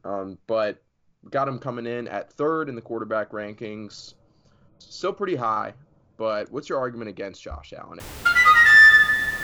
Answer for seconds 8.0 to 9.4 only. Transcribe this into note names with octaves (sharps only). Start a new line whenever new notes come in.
F6
B6
D#6
A#6
A6